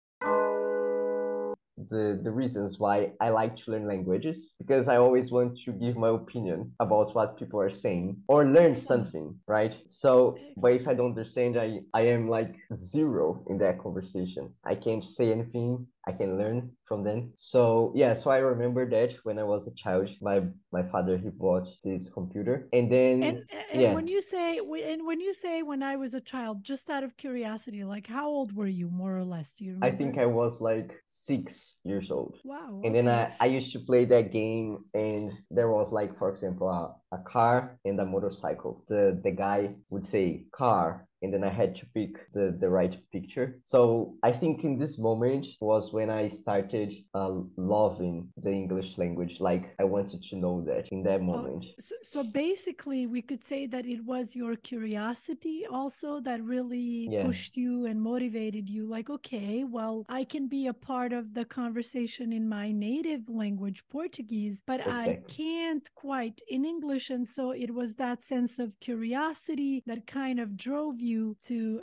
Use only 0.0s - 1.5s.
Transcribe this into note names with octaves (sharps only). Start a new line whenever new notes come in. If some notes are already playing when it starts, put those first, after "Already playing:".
G#3 D4 B4